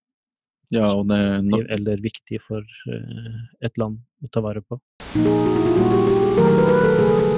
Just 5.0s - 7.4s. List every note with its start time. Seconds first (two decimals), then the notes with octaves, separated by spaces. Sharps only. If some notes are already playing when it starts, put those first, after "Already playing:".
5.15 A#2 F3 A#3 D#4
5.25 G#4
5.46 F#4
5.56 E4
5.66 F4
5.76 A#2 G3 A#3 F#4
5.92 G4
6.07 G4
6.22 G#4
6.37 D#3 F#3 A3 A#4
6.48 A#4
6.58 B4
6.68 B4
6.84 A4
6.99 C#3 F3 A3 G#4
7.09 A4
7.19 G#4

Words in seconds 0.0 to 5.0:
Ja, det, Nor- eller viktig for eh, et land å ta vare på.